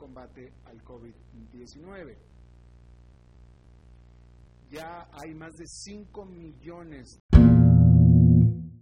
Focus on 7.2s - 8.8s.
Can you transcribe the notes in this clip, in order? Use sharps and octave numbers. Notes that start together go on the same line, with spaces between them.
E2 A#2